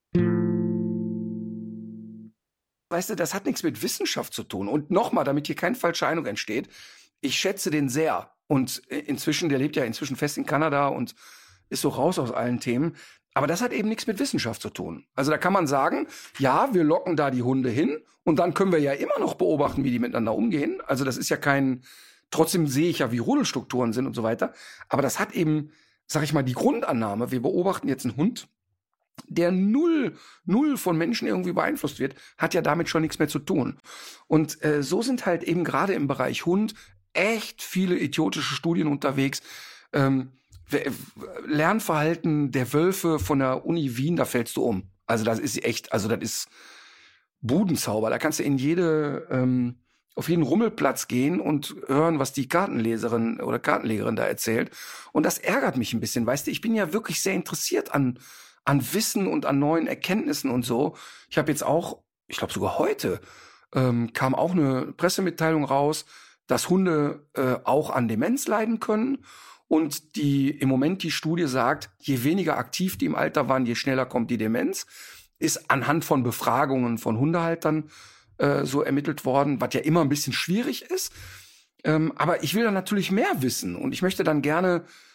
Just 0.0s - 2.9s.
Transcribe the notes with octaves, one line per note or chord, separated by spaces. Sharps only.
A2 F3